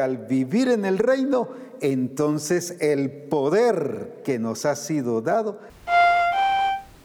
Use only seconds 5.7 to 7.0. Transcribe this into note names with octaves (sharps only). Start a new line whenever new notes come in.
F5
G5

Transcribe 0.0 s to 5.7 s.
al vivir en el reino, entonces el poder que nos ha sido dado